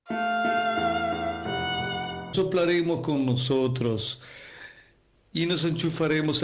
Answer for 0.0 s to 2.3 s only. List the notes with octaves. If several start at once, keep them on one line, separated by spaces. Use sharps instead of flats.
A3 F5
A3
E2
E2
F1 F#5
F1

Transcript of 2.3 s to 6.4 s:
soplaremos con nosotros y nos enchufaremos